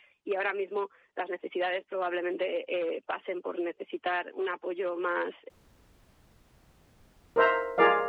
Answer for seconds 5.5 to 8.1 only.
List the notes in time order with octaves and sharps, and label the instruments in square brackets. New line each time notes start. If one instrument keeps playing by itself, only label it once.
[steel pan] A#4 C5 E5 A#5
F4 G#4 A#4 D5 F5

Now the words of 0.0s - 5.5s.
y ahora mismo las necesidades probablemente pasen por necesitar un apoyo más